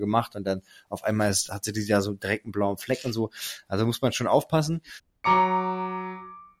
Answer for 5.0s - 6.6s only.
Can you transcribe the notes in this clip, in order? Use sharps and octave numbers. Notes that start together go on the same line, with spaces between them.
F#3 A#5 D6 C#7